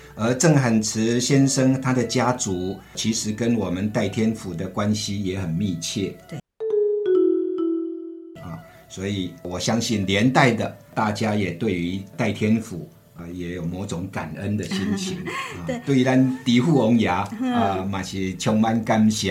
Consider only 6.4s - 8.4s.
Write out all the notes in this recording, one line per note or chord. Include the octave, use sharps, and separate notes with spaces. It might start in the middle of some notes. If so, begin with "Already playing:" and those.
A4
G#4
F#4
E4
E4